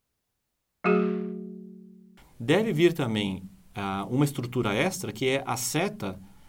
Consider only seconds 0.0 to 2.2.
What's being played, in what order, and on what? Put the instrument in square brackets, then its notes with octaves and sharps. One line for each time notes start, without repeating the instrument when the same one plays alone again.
[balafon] F#3 A3 F#4 G#4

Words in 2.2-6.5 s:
deve vir também ah, uma estrutura extra que é a seta